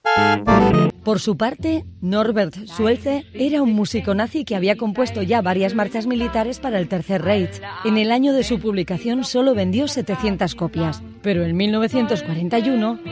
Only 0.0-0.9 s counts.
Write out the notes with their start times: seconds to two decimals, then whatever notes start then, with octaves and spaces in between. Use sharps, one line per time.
0.06 A4 F5 G#5
0.17 G#2
0.47 A#1 A2 G3 A3 A#3 D5
0.59 B3 A4
0.73 D3 F3 A3 D#5